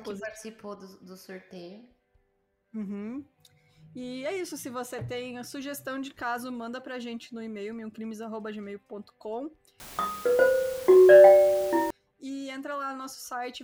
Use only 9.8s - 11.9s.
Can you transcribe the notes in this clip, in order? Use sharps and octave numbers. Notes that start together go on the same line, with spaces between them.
D#6
B4
C5
F#4
D5
G5
E4